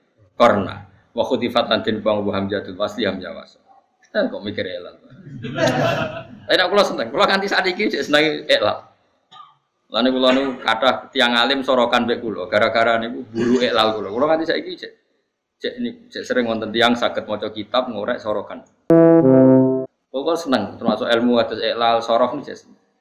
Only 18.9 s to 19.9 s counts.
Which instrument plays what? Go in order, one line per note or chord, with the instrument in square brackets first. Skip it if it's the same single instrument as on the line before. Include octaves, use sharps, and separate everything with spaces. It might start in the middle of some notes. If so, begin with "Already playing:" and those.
Already playing: [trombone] E3
C3